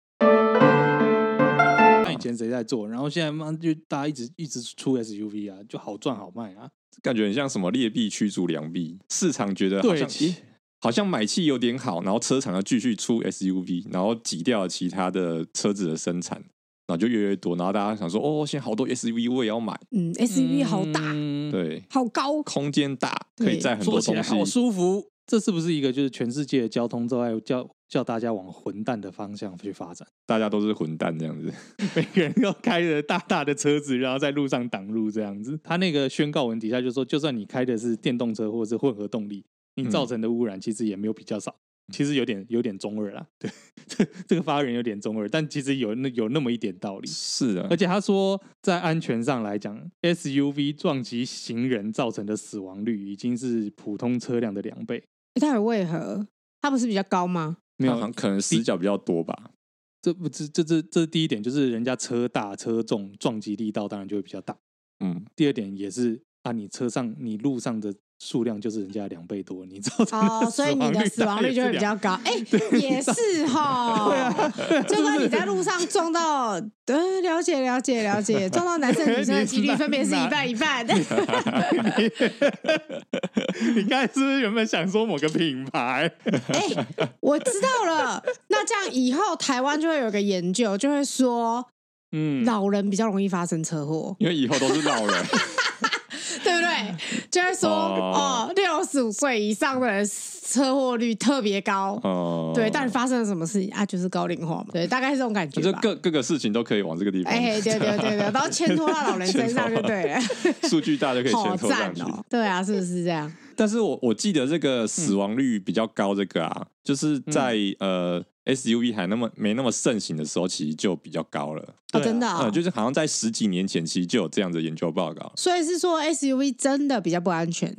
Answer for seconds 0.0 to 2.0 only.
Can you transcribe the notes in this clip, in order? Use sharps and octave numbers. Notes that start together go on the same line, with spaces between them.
A3 D5
B4
D3 C5
A3
D3 C5
F5
A3 A5